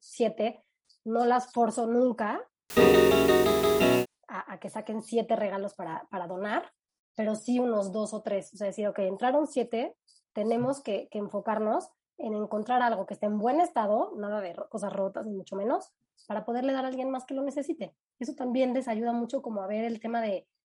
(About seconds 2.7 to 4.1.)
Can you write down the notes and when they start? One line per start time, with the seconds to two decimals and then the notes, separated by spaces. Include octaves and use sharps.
2.77 D#2 C#3 F#3 B3 D#4
2.94 D#4 F#4
3.11 C#4 E4
3.28 D#4 F#4
3.46 E4 G#4
3.63 E4 G#4
3.80 B2 F#3 C#4 E4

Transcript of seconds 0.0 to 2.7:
siete, no las forzo nunca